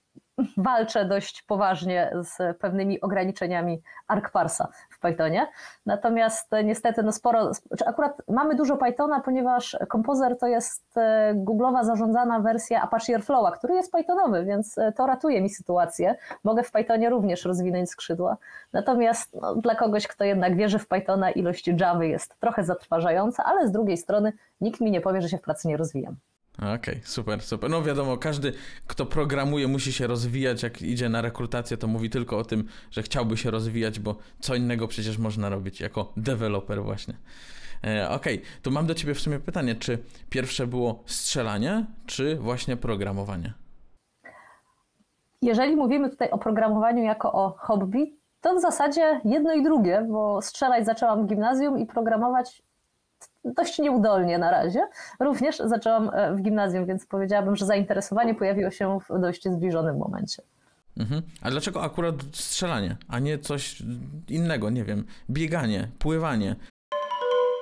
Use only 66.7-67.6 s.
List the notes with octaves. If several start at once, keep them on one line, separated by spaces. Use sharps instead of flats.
D5 C6
C6
B5
B4
C6